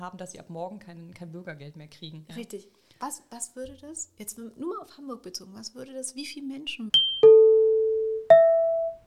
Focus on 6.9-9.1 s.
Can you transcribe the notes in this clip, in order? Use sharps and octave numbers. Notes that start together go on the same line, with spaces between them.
G7
A4
E5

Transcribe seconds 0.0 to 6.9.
haben, dass sie ab morgen kein, kein Bürgergeld mehr kriegen. Ja. Richtig. Was, was würde das, jetzt nur auf Hamburg bezogen, was würde das, wie viele Menschen